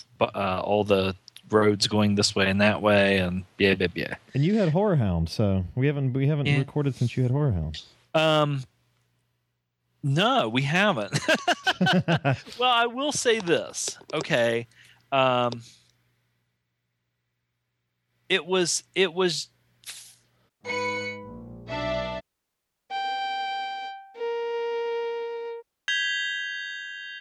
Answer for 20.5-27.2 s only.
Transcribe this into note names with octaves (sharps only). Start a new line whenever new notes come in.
G#2 B4 C#7
A#1
B1 D4 E5
G5
A#4
G6 G#6 B6 F7 G7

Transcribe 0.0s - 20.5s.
by Uh, all the roads going this way and that way, and yeah, yeah, yeah. And you had Horror Hound, so we haven't we haven't Yeah. recorded since you had Horror Hound. Um, no, we haven't. well, I will say this. Okay, um, it was it was